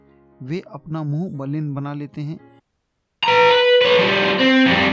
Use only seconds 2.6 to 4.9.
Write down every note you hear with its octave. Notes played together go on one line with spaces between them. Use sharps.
B4 A#5
B4
B4 C#5
F3 G3
C4
F2 G3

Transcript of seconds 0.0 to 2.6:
वे अपना मुँह मलिन बना लेते हैं,